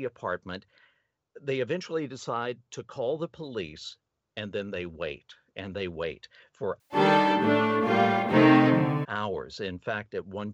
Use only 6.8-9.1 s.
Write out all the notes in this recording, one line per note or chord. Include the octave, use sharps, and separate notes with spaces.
D#3 G3 D4 A4
A2 A3 D4
A2 G3 A#3 F4
C3 D#3 A3 C4 D#4
D3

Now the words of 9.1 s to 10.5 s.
hours. In fact, at one